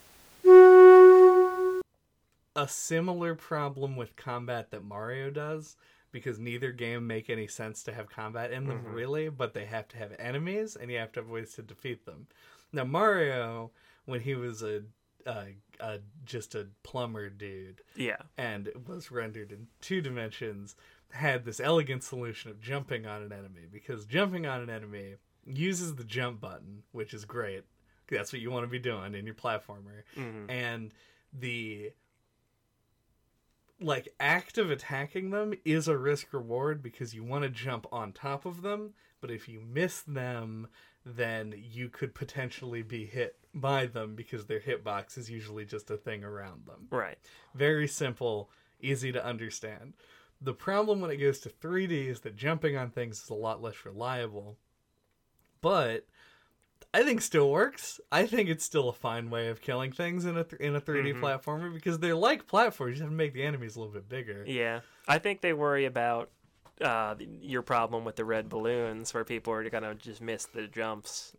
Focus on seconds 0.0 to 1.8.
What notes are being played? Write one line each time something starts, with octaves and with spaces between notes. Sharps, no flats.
F#4